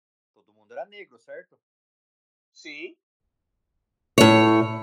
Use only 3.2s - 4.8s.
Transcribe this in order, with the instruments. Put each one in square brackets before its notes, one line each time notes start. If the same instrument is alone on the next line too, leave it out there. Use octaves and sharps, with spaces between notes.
[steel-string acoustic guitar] A2 C#5